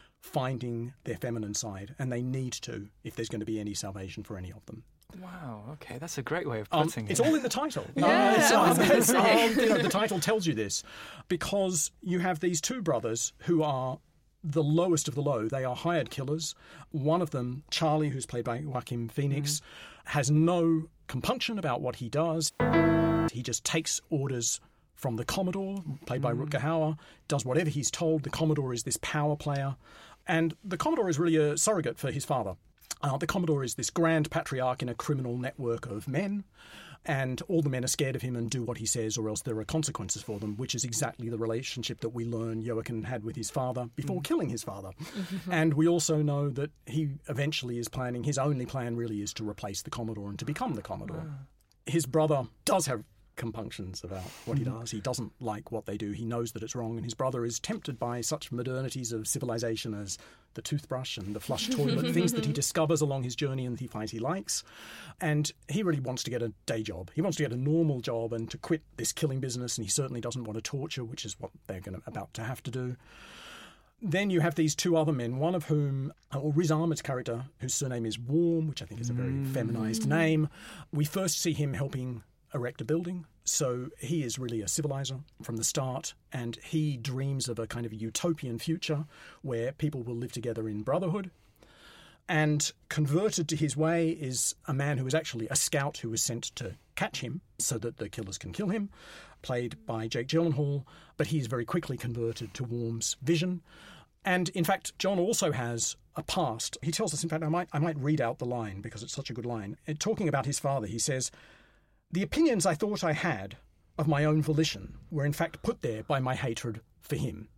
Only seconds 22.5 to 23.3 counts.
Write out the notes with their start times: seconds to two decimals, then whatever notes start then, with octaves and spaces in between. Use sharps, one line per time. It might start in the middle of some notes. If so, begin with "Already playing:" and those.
22.60 G#1 B3
22.73 E4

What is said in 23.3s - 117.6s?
He just takes orders from the Commodore, played by Rutger Hauer, does whatever he's told. The Commodore is this power player. And the Commodore is really a surrogate for his father. Uh, the Commodore is this grand patriarch in a criminal network of men, and all the men are scared of him and do what he says, or else there are consequences for them, which is exactly the relationship that we learn Joachim had with his father before mm. killing his father. and we also know that he eventually is planning, his only plan really is to replace the Commodore and to become the Commodore. Ah. His brother does have compunctions about what he mm-hmm. does. He doesn't like what they do. He knows that it's wrong, and his brother is tempted by such modernities of civilization as the toothbrush and the flush toilet, things that he discovers along his journey and that he finds he likes. And he really wants to get a day job. He wants to get a normal job and to quit this killing business, and he certainly doesn't want to torture, which is what they're going to, about to have to do. Then you have these two other men, one of whom, or Riz Ahmed's character, whose surname is Warm, which I think is a very mm. feminized name. We first see him helping erect a building. So he is really a civilizer from the start, and he dreams of a kind of utopian future where people will live together in brotherhood. And converted to his way is a man who is actually a scout who was sent to catch him so that the killers can kill him, played by Jake Gyllenhaal. But he is very quickly converted to Warm's vision. And in fact, John also has a past. He tells us, in fact, I might, I might read out the line because it's such a good line. Talking about his father, he says, The opinions I thought I had of my own volition were in fact put there by my hatred for him.